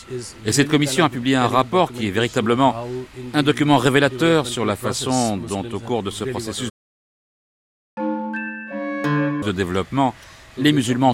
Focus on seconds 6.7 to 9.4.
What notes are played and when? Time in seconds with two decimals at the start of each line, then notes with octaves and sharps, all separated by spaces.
7.97 A3 D#4 C5 A5
8.34 G6 A6 E7
8.71 G#3 D4 C#5
9.04 D3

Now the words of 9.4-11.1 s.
de développement, les musulmans ont